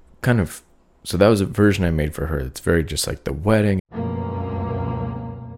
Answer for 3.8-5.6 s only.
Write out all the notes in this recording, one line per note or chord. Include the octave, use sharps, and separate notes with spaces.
F1 C#2 F#2 B2 F3 A#3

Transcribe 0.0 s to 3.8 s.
kind of so that was a version I made for her. It's very just like the wedding